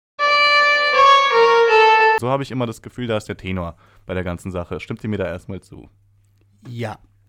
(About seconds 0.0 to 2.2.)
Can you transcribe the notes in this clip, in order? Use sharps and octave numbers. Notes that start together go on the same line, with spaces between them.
D5
C#5
A#4
A4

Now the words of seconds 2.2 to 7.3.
So habe ich immer das Gefühl, da ist der Tenor bei der ganzen Sache. Stimmt ihr mir da erstmal zu? Ja.